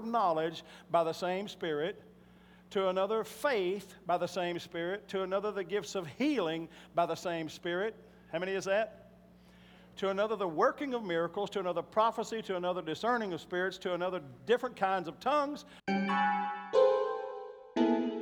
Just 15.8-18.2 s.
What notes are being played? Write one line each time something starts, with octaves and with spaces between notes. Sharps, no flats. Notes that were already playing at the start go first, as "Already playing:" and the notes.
G3 C#4 G5 G6 C#7 D7
G#5 B5 C#6 E6 F#6 A6
G#4 A4 B4 C5 G5
A#3 B3 E4 G#4 A4